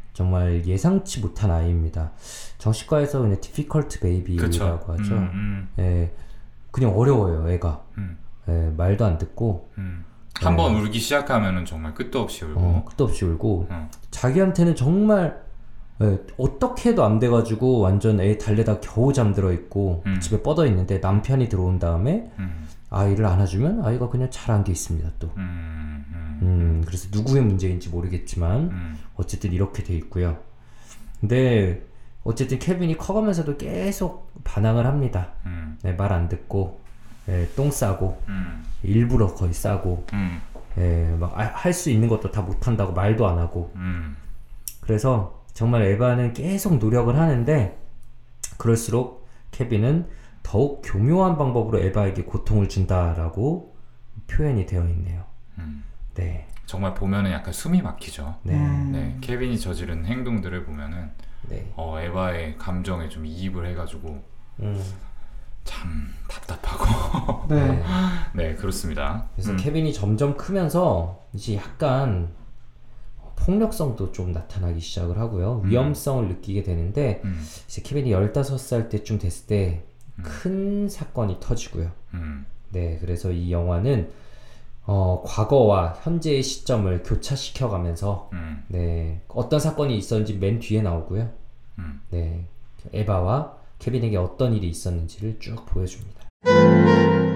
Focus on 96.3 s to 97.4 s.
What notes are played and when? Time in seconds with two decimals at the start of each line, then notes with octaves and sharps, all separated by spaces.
96.45 G2 E3 A3 C4 F4 B4
96.86 A#4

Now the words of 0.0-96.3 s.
정말 예상치 못한 아이입니다. 정신과에서 그냥 difficult baby라고 그쵸. 하죠. 음, 음, 예, 그냥 어려워요, 애가. 음, 예, 말도 안 듣고, 음. 한번 울기 시작하면은 정말 끝도 없이 울고. 어, 끝도 없이 울고, 음. 자기한테는 정말 예, 어떻게 해도 안 돼가지고 완전 애 달래다 겨우 잠들어 있고 음. 집에 뻗어 있는데 남편이 들어온 다음에 음, 아이를 안아주면 아이가 그냥 잘 안겨 있습니다 또. 음, 그래서 누구의 문제인지 모르겠지만 음, 어쨌든 이렇게 돼 있고요. 근데 어쨌든 케빈이 커가면서도 계속 반항을 합니다. 음, 네, 말안 듣고 예, 똥 싸고 음, 일부러 거의 싸고 음, 예, 막할 수 있는 것도 다 못한다고 말도 안 하고 음, 그래서 정말 에바는 계속 노력을 하는데 그럴수록 케빈은 더욱 교묘한 방법으로 에바에게 고통을 준다라고 표현이 되어 있네요. 음. 네, 정말 보면은 약간 숨이 막히죠. 네, 음. 네, 케빈이 저지른 행동들을 보면은 네. 어, 에바의 감정에 좀 이입을 해가지고 음, 참 답답하고 네. 네 그렇습니다. 그래서 음, 케빈이 점점 크면서 이제 약간 폭력성도 좀 나타나기 시작을 하고요. 음. 위험성을 느끼게 되는데 음, 이제 케빈이 15살 때쯤 됐을 때 음. 큰 사건이 터지고요. 음, 네, 그래서 이 영화는 어, 과거와 현재의 시점을 교차시켜 가면서 음, 네, 어떤 사건이 있었는지 맨 뒤에 나오고요. 음. 네, 에바와 케빈에게 어떤 일이 있었는지를 쭉 보여줍니다.